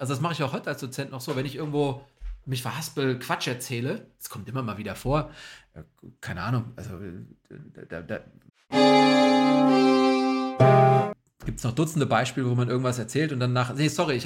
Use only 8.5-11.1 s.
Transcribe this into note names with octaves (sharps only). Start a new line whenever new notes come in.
D3 C4 G#4 D5
G4 C5
C3 F3 G#3 C4 G5